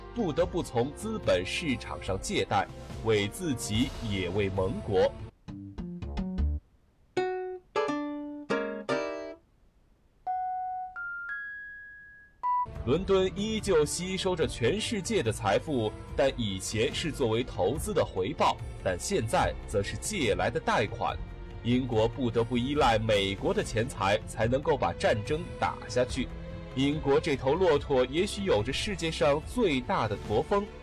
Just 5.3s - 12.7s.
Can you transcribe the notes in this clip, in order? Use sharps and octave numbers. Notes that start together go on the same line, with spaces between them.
G2
F3
C#2
F#3
D2
F#4
G#4 A4 B4 D5
D4
G#3 A#3 C#4 A#4
D#4 E4 G4 A#4 D5
F#5
F6
G#6
B5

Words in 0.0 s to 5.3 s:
不得不从资本市场上借贷，为自己也为盟国。